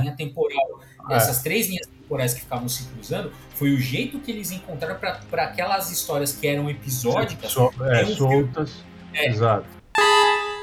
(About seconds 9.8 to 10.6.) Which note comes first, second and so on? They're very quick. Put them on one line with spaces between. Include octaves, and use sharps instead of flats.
A5 G#4 B5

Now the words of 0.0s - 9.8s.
linha temporal, é. essas três linhas temporais que ficavam se cruzando, foi o jeito que eles encontraram para aquelas histórias que eram episódicas, so, é, um soltas, fio, é, exato.